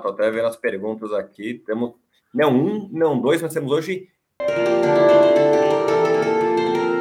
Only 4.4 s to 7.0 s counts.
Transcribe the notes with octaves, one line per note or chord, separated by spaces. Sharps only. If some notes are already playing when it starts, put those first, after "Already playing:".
Already playing: C4 C5 D5
A#4
F3 A#3
G4
D3 D4
E4
A3 C4 C5
C5
D3 A4
G4
G3 C4
A#4
E3 A4
A4
A#3
A4
F3
C5
C4
A#4